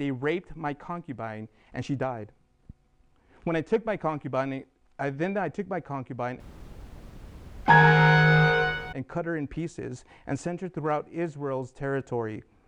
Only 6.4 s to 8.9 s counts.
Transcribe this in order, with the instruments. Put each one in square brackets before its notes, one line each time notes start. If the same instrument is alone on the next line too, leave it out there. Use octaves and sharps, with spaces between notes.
[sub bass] D#3 [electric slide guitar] G#4 A#4 C5 [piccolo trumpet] F#5 [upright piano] G#5 A#5 G#6